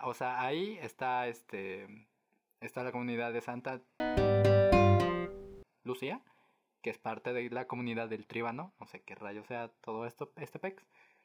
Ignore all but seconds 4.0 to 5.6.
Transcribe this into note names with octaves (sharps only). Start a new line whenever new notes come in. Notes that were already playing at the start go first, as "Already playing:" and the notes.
Already playing: B3 D#4
G#2 G3
G3
G2 F4
F3